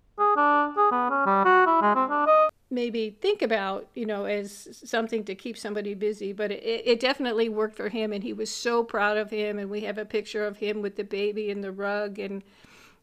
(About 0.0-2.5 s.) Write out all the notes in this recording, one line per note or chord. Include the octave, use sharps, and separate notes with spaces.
G#4
D4
G#4
B3
C#4
G3
F#4
E4
G#3
C4
D4
D#5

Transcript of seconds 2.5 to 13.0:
maybe think about, you know, as something to keep somebody busy. But it, it definitely worked for him, and he was so proud of him. And we have a picture of him with the baby in the rug, and